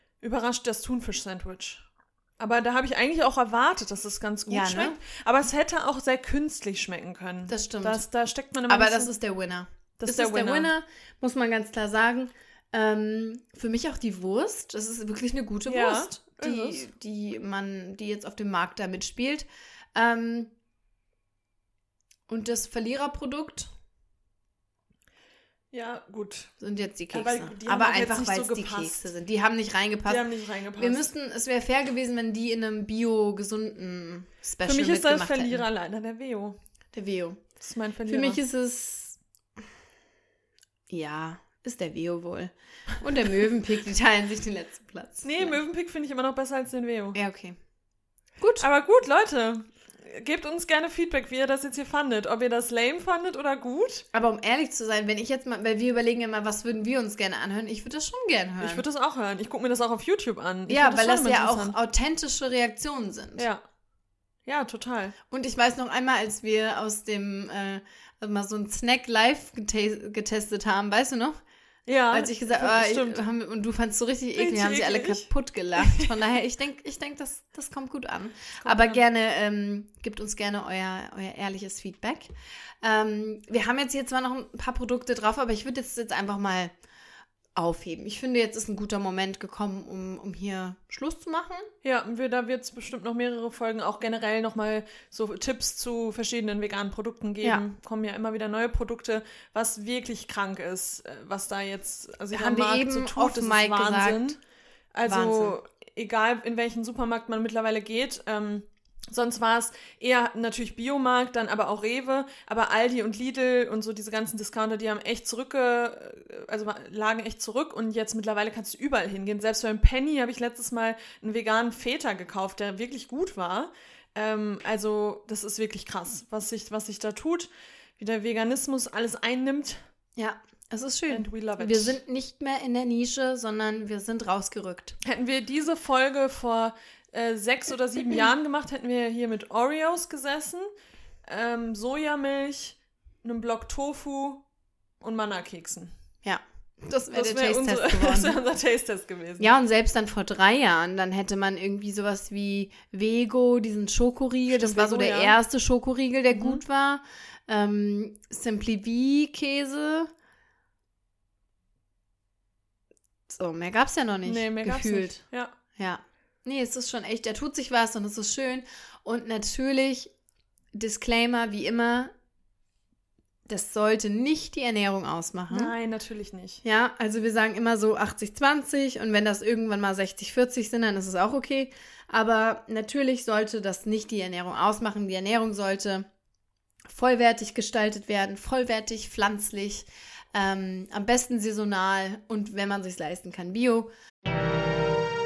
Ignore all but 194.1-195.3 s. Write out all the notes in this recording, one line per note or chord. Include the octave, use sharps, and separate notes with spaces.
A1 C3 D#3 E3 G3 A#4 A#5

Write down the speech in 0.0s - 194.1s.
überrascht das Thunfisch-Sandwich. Aber da habe ich eigentlich auch erwartet, dass es ganz gut Ja, ne? schmeckt. Aber es hätte auch sehr künstlich schmecken können. Das stimmt. Das, da steckt man immer Aber das ist der Winner. Das ist der ist der Winner. Winner, muss man ganz klar sagen. Ähm, für mich auch die Wurst. Das ist wirklich eine gute Ja, Wurst, die, die man, die jetzt auf dem Markt da mitspielt. Ähm, und das Verliererprodukt Ja, gut. sind jetzt die Aber Kekse. die Aber auch jetzt einfach, weil so es die gepasst. Kekse sind. Die haben nicht reingepasst. Die haben nicht reingepasst. Wir müssten, es wäre fair gewesen, wenn die in einem bio-gesunden Special Für mich ist das Verlierer hätten. leider der Veo. Der Veo. Das ist mein Verlierer. Für mich ist es. Ja, ist der Veo wohl. Und der Möwenpick, die teilen sich den letzten Platz. Nee, Möwenpick finde ich immer noch besser als den Veo. Ja, okay. Gut. Aber gut, Leute. Gebt uns gerne Feedback, wie ihr das jetzt hier fandet. Ob ihr das lame fandet oder gut. Aber um ehrlich zu sein, wenn ich jetzt mal, weil wir überlegen mal, was würden wir uns gerne anhören, ich würde das schon gerne hören. Ich würde das auch hören. Ich gucke mir das auch auf YouTube an. Ich ja, find weil das ja auch authentische Reaktionen sind. Ja. Ja, total. Und ich weiß noch einmal, als wir aus dem, äh, also mal so einen Snack live gete getestet haben, weißt du noch? Ja, Als ich gesagt habe, stimmt. haben, und du fandst so richtig eklig, Richtig haben sie alle kaputt gelacht. Von daher, ich denke, ich denk, das, das kommt gut an. Aber an. gerne, ähm, gebt uns gerne euer, euer ehrliches Feedback. Ähm, wir haben jetzt hier zwar noch ein paar Produkte drauf, aber ich würde jetzt, jetzt einfach mal aufheben. Ich finde, jetzt ist ein guter Moment gekommen, um, um hier Schluss zu machen. Ja, wir, da wird es bestimmt noch mehrere Folgen, auch generell nochmal so Tipps zu verschiedenen veganen Produkten geben. Ja. Kommen ja immer wieder neue Produkte, was wirklich krank ist, äh, was da jetzt, also Haben wir eben so tut, das Mike Wahnsinn. gesagt. Also Wahnsinn. egal in welchen Supermarkt man mittlerweile geht, ähm, Sonst war es eher natürlich Biomarkt, dann aber auch Rewe, aber Aldi und Lidl und so diese ganzen Discounter, die haben echt zurückge, also lagen echt zurück und jetzt mittlerweile kannst du überall hingehen. Selbst beim Penny habe ich letztes Mal einen veganen Feta gekauft, der wirklich gut war. Ähm, also das ist wirklich krass, was sich, was sich da tut, wie der Veganismus alles einnimmt. Ja, es ist schön. And we love it. Wir sind nicht mehr in der Nische, sondern wir sind rausgerückt. Hätten wir diese Folge vor äh, sechs oder sieben Jahren gemacht, hätten wir hier mit Oreos gesessen, ähm, Sojamilch, einem Block Tofu und Manna-Keksen. Ja, das wäre unsere- das wär unser Taste-Test gewesen. Ja, und selbst dann vor drei Jahren, dann hätte man irgendwie sowas wie Vego, diesen Schokoriegel. Das war so Vego, der ja. erste Schokoriegel, der Mhm. gut war. Ähm, Simply V Käse. So, mehr gab's ja noch nicht. nee, mehr gab's gefühlt. nicht. Ja. Ja. Nee, es ist schon echt, da tut sich was und es ist schön. Und natürlich, Disclaimer, wie immer, das sollte nicht die Ernährung ausmachen. Nein, natürlich nicht. Ja, also wir sagen immer so 80-20 und wenn das irgendwann mal 60-40 sind, dann ist es auch okay. Aber natürlich sollte das nicht die Ernährung ausmachen. Die Ernährung sollte vollwertig gestaltet werden, vollwertig, pflanzlich, ähm, am besten saisonal und wenn man sich leisten kann, bio.